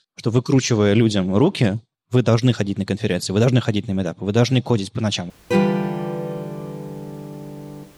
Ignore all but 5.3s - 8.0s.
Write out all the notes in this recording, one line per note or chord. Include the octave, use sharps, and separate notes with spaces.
D3 E3 G3 F4 G4 B4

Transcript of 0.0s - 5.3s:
что выкручивая людям руки, вы должны ходить на конференции, вы должны ходить на метапы, вы должны кодить по ночам,